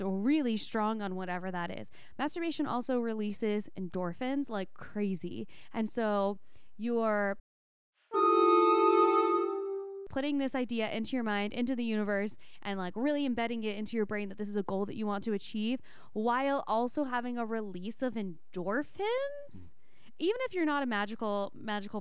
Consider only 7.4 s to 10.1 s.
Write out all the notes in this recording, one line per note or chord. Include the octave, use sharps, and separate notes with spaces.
E4 F4 G4 A4 D#6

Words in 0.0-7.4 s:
really strong on whatever that is. Masturbation also releases endorphins like crazy. And so you're